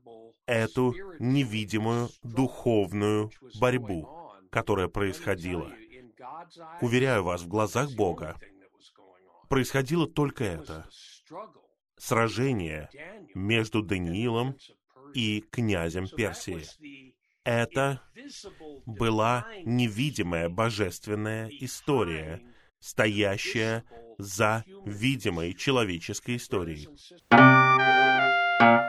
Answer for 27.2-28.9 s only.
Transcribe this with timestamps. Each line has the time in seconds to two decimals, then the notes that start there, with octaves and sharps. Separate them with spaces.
27.31 A#2
27.37 C3 D6
27.79 G5
28.19 F5
28.60 A#2